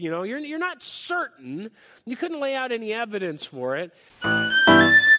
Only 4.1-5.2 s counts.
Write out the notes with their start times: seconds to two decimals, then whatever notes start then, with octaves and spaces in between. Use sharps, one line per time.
4.24 A1 F#6
4.53 G6
4.67 G2 E3 B3 E4
4.81 A6